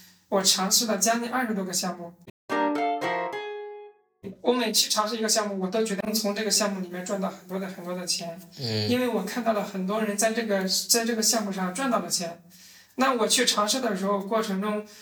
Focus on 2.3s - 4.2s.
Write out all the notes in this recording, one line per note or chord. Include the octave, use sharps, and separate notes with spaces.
G3 A#3 D4 A#4
A4 F5
F3 E4 F#4 A#4 C5
G#4